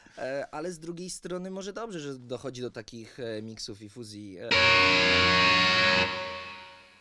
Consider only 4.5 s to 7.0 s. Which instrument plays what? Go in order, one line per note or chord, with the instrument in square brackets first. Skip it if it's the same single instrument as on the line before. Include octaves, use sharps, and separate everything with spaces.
[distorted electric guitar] A#4 C#5